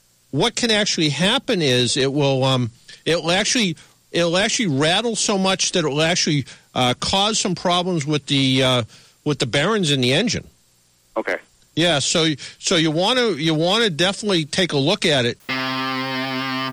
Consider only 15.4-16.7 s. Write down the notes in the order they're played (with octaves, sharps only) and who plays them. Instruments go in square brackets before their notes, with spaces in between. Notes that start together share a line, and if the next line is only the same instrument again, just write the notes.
[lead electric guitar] C3